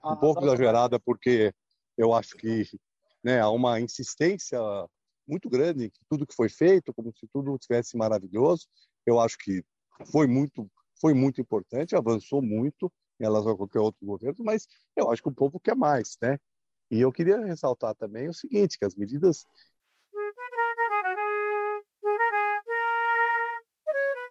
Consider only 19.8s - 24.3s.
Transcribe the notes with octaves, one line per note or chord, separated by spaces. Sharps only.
G#4
B4
B4
A#4
A#4
G#4
F#4
G#4
G#4
A#4
G#4
A#4
D#5
C#5
B4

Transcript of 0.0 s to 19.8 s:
Um pouco exagerada porque eu acho que né, há uma insistência muito grande em tudo que foi feito, como se tudo tivesse maravilhoso. Eu acho que foi muito, foi muito importante, avançou muito em relação a qualquer outro governo, mas eu acho que o povo quer mais, né? E eu queria ressaltar também o seguinte, que as medidas